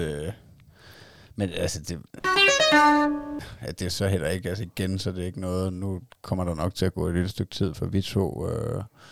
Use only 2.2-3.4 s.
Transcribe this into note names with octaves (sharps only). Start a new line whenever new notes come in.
F#4
G4
C#5
D#5
D4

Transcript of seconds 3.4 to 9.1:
at det er så heller ikke... Altså igen, så det er ikke noget... Nu kommer der nok til at gå et lille stykke tid, for vi to øh,